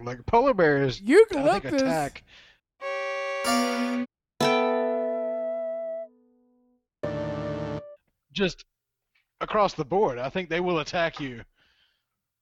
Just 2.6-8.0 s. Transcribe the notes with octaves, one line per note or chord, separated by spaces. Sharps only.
G4 C#5
B3 A#4 D5 F5
B3 A4 E5 G5
D#2 A2 D3 D5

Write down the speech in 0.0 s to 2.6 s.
Like polar bears, I think Eucalyptus. attack